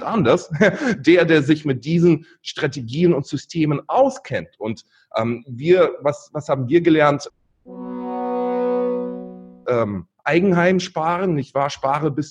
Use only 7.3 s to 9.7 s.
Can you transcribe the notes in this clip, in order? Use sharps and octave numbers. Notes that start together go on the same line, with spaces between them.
F#3 B3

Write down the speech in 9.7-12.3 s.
Ähm, Eigenheim sparen, nicht wahr? Spare bis